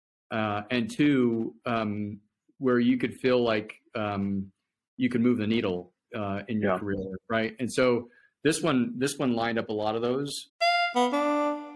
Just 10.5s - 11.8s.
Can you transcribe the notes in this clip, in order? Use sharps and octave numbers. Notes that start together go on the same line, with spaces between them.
F5
B3
D4